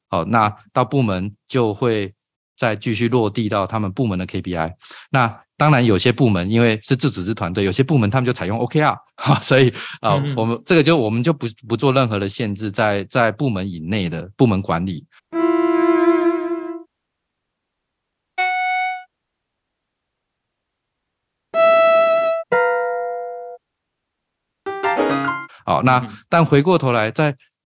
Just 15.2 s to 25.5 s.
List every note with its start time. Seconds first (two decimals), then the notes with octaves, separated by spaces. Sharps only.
15.34 E4 F4
18.38 F#5
21.56 E5
22.52 B4 F5 A#5
24.66 G4
24.83 G4 F5 A5 A#5
24.96 B3 C#4 D#4 G#4 A#4
25.09 C#3 D#6
25.25 C6 F6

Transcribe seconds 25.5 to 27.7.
好，那但回过头来，在